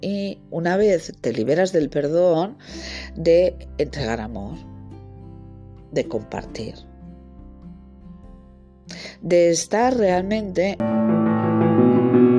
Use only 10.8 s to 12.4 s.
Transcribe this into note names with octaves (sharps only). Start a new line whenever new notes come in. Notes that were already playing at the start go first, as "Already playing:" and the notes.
Already playing: A2 D5
A2
E3
A2
E3
E3
B2
B2
B2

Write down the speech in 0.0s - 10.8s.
y una vez te liberas del perdón, de entregar amor, de compartir, de estar realmente